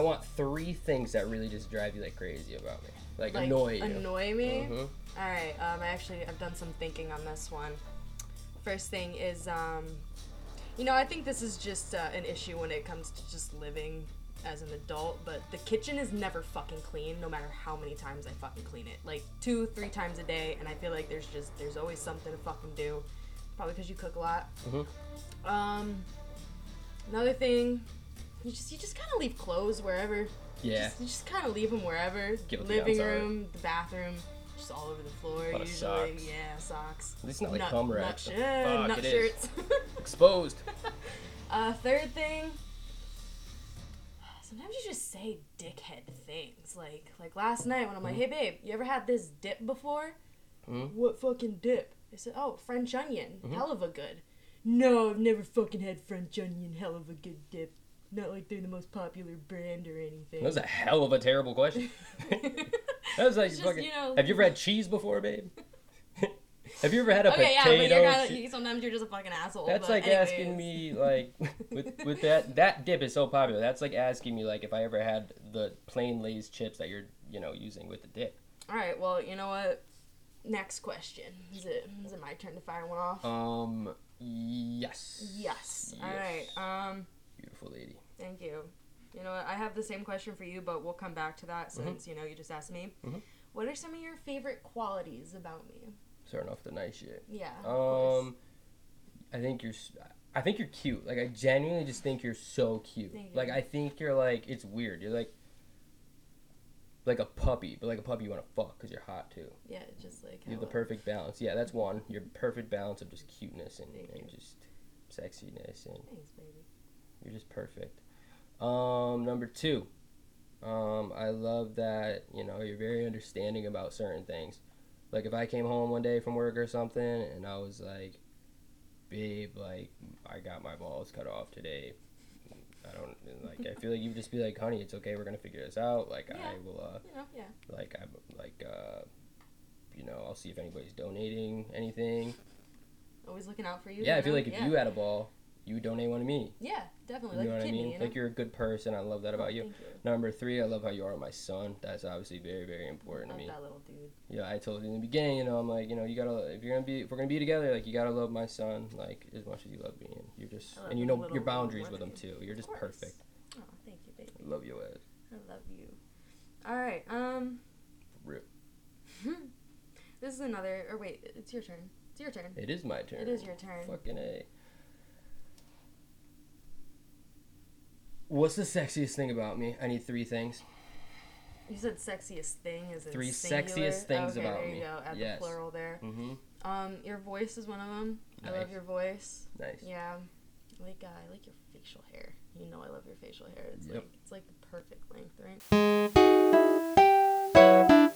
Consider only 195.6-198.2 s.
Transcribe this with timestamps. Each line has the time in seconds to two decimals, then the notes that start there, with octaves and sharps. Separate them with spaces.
195.72 G#3
196.16 D#4 F#4 G#4
196.53 E4
196.97 G4 G5
197.55 F#3 E4 B4 C#5 F#5
197.89 D4 E4